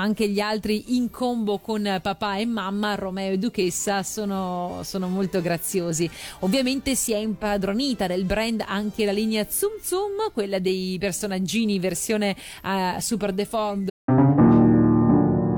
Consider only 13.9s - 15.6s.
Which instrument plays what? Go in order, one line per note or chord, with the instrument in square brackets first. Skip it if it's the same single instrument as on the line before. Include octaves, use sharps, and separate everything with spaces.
[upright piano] C3
C#3
D3
[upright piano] D#2 D#3 [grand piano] A#2 F#3 A#3 D4 F4
[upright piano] D#3
[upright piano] D2 D3 [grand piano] A#2 F#3 A#3 D4 F4